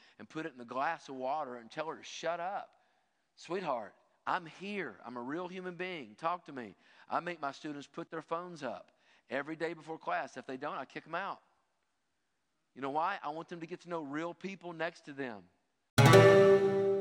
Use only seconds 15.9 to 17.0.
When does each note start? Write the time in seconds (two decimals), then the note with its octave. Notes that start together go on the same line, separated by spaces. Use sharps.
15.98 C#3
16.06 E3
16.13 G3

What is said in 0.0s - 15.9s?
and put it in the glass of water and tell her to shut up. Sweetheart, I'm here. I'm a real human being. Talk to me. I make my students put their phones up. every day before class. If they don't, I kick them out. You know why? I want them to get to know real people next to them.